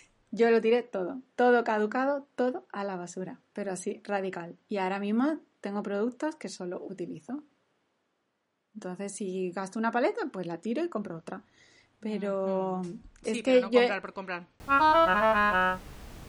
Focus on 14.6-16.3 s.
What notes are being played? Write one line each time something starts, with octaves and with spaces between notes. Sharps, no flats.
C#4
D#4
E4
F#3
G#3
A3
G#3
F#3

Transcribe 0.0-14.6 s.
Yo lo tiré todo. Todo caducado, todo a la basura. Pero así, radical. Y ahora mismo tengo productos que solo utilizo. Entonces, si gasto una paleta, pues la tiro y compro otra. Pero es que no comprar por comprar.